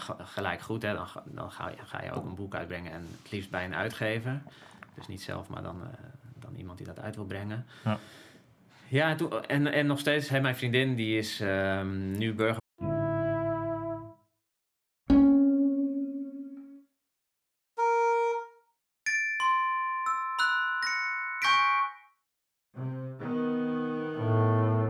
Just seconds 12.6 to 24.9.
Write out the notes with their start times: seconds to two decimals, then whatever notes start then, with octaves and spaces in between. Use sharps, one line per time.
12.81 A1 G#2 D3 E4
15.10 A#3 C4 C#4
17.78 A#4
19.06 A6 D7
19.40 C6
20.06 E6
20.39 B5 E6 F#6
20.83 A#6 C#7
21.42 G#5 C#6 G6 A#6 B6 D7
22.74 C3
23.18 D#3 B3
24.17 A2